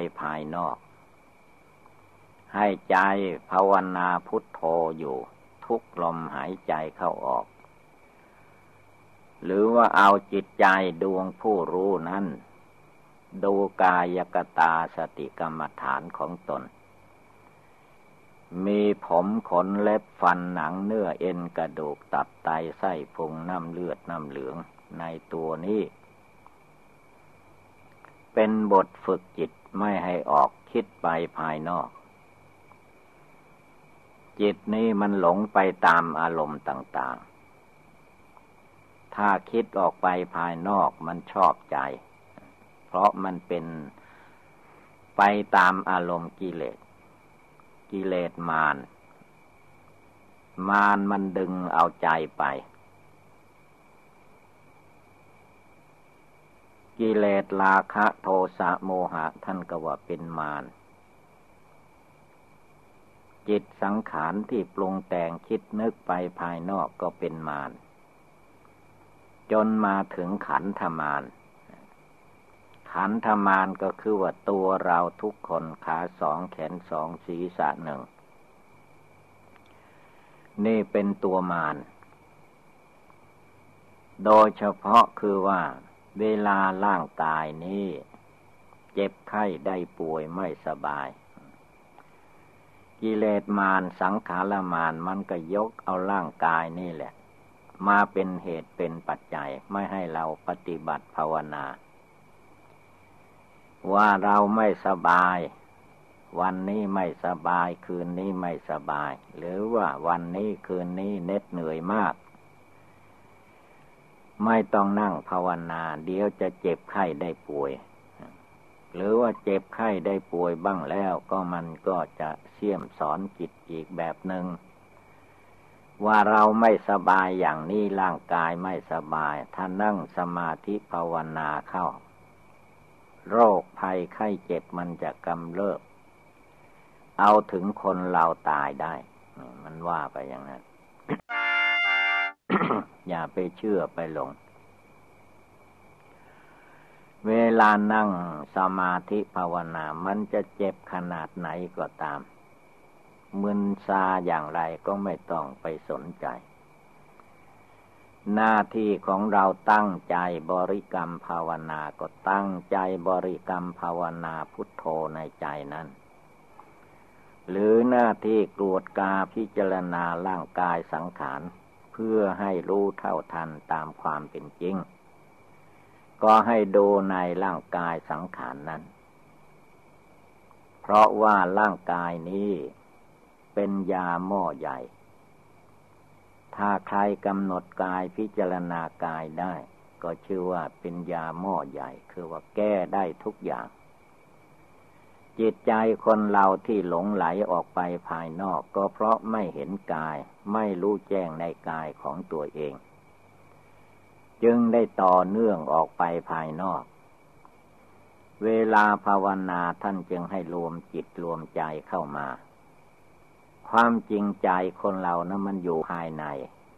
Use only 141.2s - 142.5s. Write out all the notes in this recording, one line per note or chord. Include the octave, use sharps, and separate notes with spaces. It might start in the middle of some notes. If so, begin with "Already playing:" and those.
A#3 D4 F4 F5
A#3 D4 G4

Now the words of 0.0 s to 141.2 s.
ภายนอกให้ใจภาวนาพุทโธอยู่ทุกลมหายใจเข้าออกหรือว่าเอาจิตใจดวงผู้รู้นั้นดูกายกตาสติกรรมฐานของตนมีผมขนเล็บฟันหนังเนื้อเอ็นกระดูกตับไตไส้พุงน้ำเลือดน้ำเหลืองในตัวนี้เป็นบทฝึกจิตไม่ให้ออกคิดไปภายนอกจิตนี้มันหลงไปตามอารมณ์ต่างๆ ถ้าคิดออกไปภายนอกมันชอบใจเพราะมันเป็นไปตามอารมณ์กิเลสกิเลสมารมารมันดึงเอาใจไปกิเลสราคะโทสะโมหะท่านก็ว่าเป็นมารจิตสังขารที่ปรุงแต่งคิดนึกไปภายนอกก็เป็นมารจนมาถึงขันธมารขันธมารก็คือว่าตัวเราทุกคนขาสองแขนสองศีรษะหนึ่งนี่เป็นตัวมารโดยเฉพาะคือว่าเวลาร่างกายนี้เจ็บไข้ได้ป่วยไม่สบายกิเลสมารสังขารมารมันก็ยกเอาร่างกายนี่แหละมาเป็นเหตุเป็นปัจจัยไม่ให้เราปฏิบัติภาวนาว่าเราไม่สบายวันนี้ไม่สบายคืนนี้ไม่สบาย หรือว่าวันนี้คืนนี้เน็ดเหนื่อยมากไม่ต้องนั่งภาวนา เดี๋ยวจะเจ็บไข้ได้ป่วยหรือว่าเจ็บไข้ได้ป่วยบ้างแล้วก็มันก็จะเสี่ยมสอนจิตอีกแบบหนึง่งว่าเราไม่สบายอย่างนี้ร่างกายไม่สบาย ถ้านั่งสมาธิภาวนาเข้าโรคภัยไข้เจ็บมันจะกำเริบเอาถึงคนเราตายได้มันว่าไปอย่างนั้น